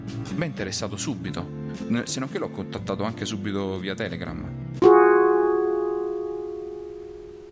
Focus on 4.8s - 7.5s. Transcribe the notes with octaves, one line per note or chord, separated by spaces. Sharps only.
F4 F#4 G#4